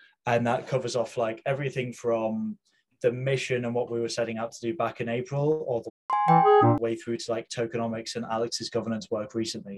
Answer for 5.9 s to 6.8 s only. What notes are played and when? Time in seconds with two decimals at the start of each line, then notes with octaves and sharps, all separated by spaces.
6.10 G#5 C6
6.28 E3 G5
6.43 G#4
6.62 A#2 D4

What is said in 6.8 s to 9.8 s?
way through to like tokenomics and Alex's governance work recently.